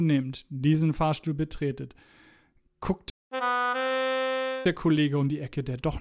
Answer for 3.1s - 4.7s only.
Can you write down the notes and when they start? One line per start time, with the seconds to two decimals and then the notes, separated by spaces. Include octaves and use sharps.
3.33 C4
3.41 B3
3.74 C4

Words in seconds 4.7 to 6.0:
der Kollege um die Ecke, der doch